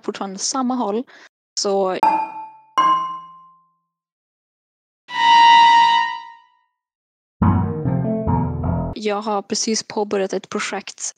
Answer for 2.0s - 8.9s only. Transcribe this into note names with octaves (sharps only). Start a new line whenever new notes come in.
A5
C6
A#5 B5
F#2 A2 E3 B3
D#3
C3 F3
A3
E2 B2 D3
E1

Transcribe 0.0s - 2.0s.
fortfarande samma håll. Så